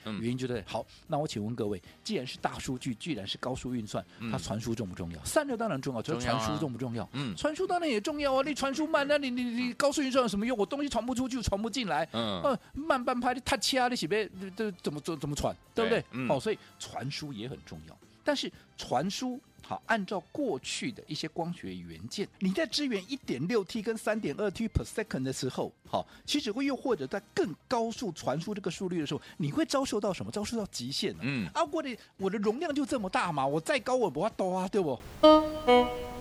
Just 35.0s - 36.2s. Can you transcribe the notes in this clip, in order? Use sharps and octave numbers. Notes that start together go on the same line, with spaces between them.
D#4
B3